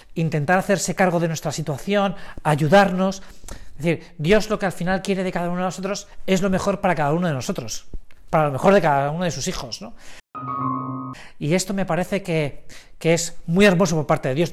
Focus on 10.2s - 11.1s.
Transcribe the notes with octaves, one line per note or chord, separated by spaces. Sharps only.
C3 D#6
C#6
C3 C6 D#6
C3